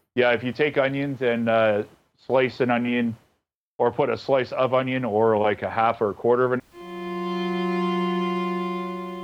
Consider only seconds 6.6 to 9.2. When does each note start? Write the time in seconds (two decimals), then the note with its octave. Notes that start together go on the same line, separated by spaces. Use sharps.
6.76 F#3 F4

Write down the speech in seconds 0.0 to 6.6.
Yeah, if you take onions and uh, slice an onion, or put a slice of onion, or like a half or a quarter of an